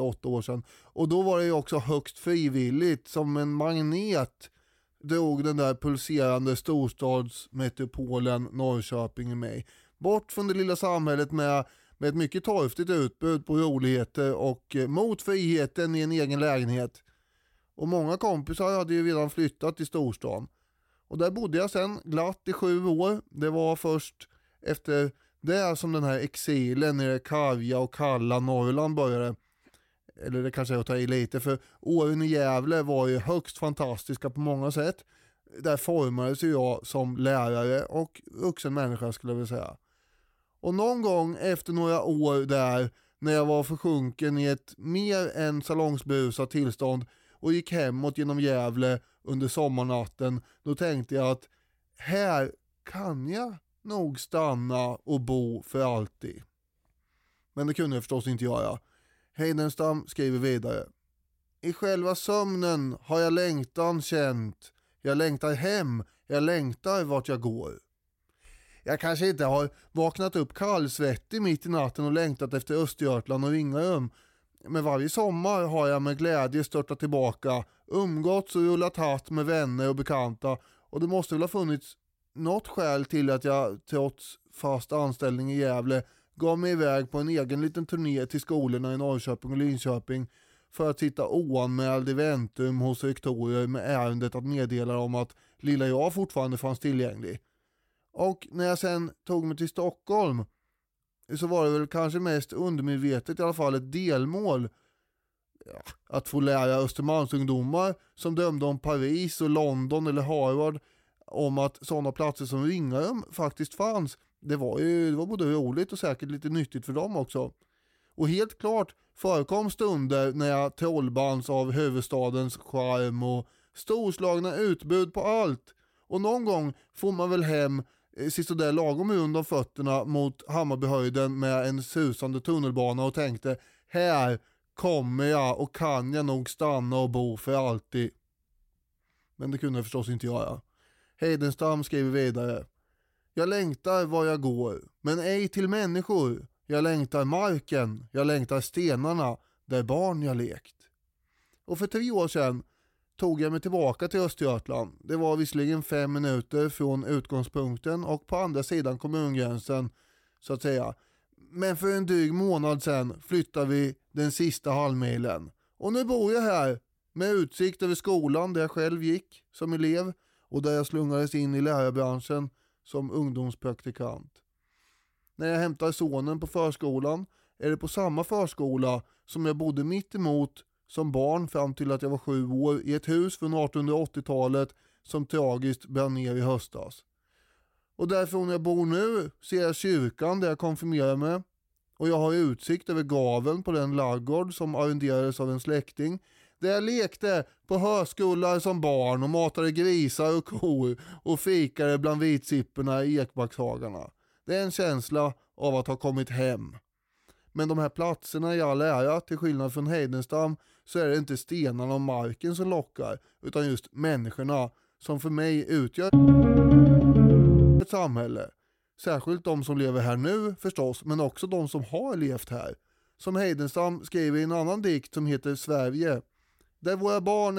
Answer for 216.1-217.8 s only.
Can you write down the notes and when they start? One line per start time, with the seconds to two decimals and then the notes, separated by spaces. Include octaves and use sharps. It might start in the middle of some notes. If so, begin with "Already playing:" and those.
216.13 C#3 C#4
216.27 C#2 C#4
216.42 C#3 A#3
216.57 C#2 C#4
216.71 C#3 D4
216.86 C#2 C#4
217.01 C#3 C#4
217.15 C#2 A3
217.29 C#3 F3
217.45 D2
217.59 C#3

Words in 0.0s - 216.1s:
8 år sedan. Och då var det ju också högst frivilligt, som en magnet drog den där pulserande storstadsmetropolen Norrköping i mig. Bort från det lilla samhället med, med ett mycket torftigt utbud på roligheter och eh, mot friheten i en egen lägenhet. Och många kompisar hade ju redan flyttat till storstan. Och där bodde jag sen glatt i sju år. Det var först efter det som den här exilen i det karga och kalla Norrland började. Eller det kanske är att ta i lite för åren i Gävle var ju högst fantastiska på många sätt. Där formades ju jag som lärare och vuxen människa skulle jag vilja säga. Och någon gång efter några år där när jag var försjunken i ett mer än salongsberusat tillstånd och gick hemåt genom Gävle under sommarnatten, då tänkte jag att här kan jag nog stanna och bo för alltid. Men det kunde jag förstås inte göra. Heidenstam skriver vidare. I själva sömnen har jag längtan känt. Jag längtar hem, jag längtar vart jag går. Jag kanske inte har vaknat upp kallsvettig mitt i natten och längtat efter Östergötland och Ringarum. Men varje sommar har jag med glädje störtat tillbaka, umgåtts och rullat hatt med vänner och bekanta och det måste väl ha funnits något skäl till att jag trots fast anställning i Gävle gav mig iväg på en egen liten turné till skolorna i Norrköping och Linköping för att sitta oanmäld i väntrum hos rektorer med ärendet att meddela om att lilla jag fortfarande fanns tillgänglig. Och när jag sen tog mig till Stockholm så var det väl kanske mest undermedvetet i alla fall ett delmål ja, att få lära Östermalmsungdomar som dömde om Paris och London eller Harvard om att sådana platser som Ringarum faktiskt fanns. Det var ju det var både roligt och säkert lite nyttigt för dem också. Och helt klart förekom stunder när jag trollbands av huvudstadens charm och storslagna utbud på allt. Och någon gång får man väl hem eh, där lagom rund om fötterna mot Hammarbyhöjden med en susande tunnelbana och tänkte här kommer jag och kan jag nog stanna och bo för alltid. Men det kunde jag förstås inte göra. Heidenstam skriver vidare. Jag längtar var jag går, men ej till människor. Jag längtar marken, jag längtar stenarna, där barn jag lekt. Och för tre år sedan tog jag mig tillbaka till Östergötland. Det var visserligen fem minuter från utgångspunkten och på andra sidan kommungränsen så att säga. Men för en dryg månad sedan flyttade vi den sista halvmilen. Och nu bor jag här med utsikt över skolan där jag själv gick som elev och där jag slungades in i lärarbranschen som ungdomspraktikant. När jag hämtar sonen på förskolan är det på samma förskola som jag bodde mitt emot som barn fram till att jag var sju år i ett hus från 1880-talet som tragiskt brann ner i höstas. Och därifrån jag bor nu ser jag kyrkan där jag konfirmerar mig och jag har utsikt över gaveln på den laggård som arrenderades av en släkting där jag lekte på höskullar som barn och matade grisar och kor och fikade bland vitsipporna i ekbackshagarna. Det är en känsla av att ha kommit hem. Men de här platserna i all ära, till skillnad från Heidenstam, så är det inte stenarna och marken som lockar, utan just människorna som för mig utgör